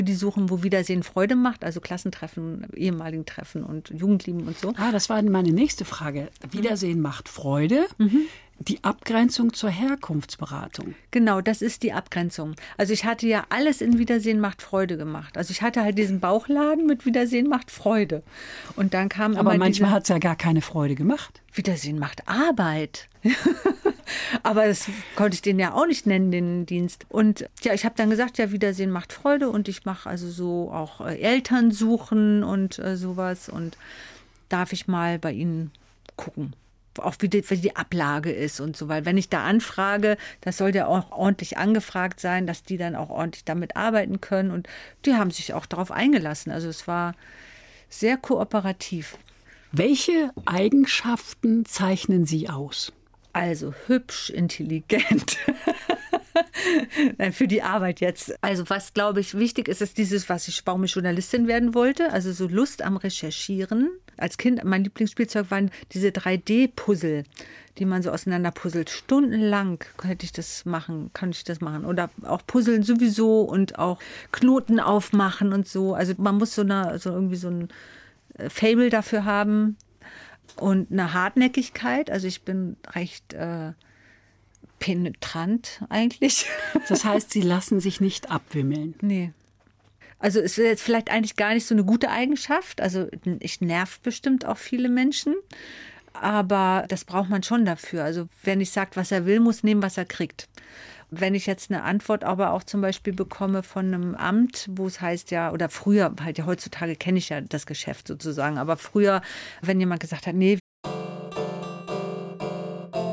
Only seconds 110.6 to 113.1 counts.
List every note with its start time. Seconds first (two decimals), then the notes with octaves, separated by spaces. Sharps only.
110.84 F2 D3 G3 G4
111.32 G4
111.36 F2 D3 G3 A4
111.63 G4
111.88 F2 D3 G3 G4
112.40 F2 D3 G3
112.93 C3 F3 A3